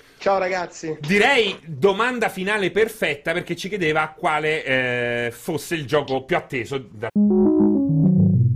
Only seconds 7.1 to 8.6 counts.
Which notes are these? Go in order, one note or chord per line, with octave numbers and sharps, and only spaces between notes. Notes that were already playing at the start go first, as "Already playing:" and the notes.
G#3
F#4
D#4
G#3
C#4
D#3
F#3
G#2
B2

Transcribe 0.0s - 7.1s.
Ciao ragazzi. Direi domanda finale perfetta perché ci chiedeva quale eh, fosse il gioco più atteso da